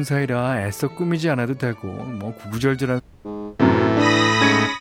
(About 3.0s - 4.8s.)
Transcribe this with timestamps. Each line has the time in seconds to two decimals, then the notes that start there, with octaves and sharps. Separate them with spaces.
3.24 G#2
3.60 F#2 A2 C3 E3
3.97 D4 B5 D#6 A#6
4.41 G#2 C#4 G#6 C#7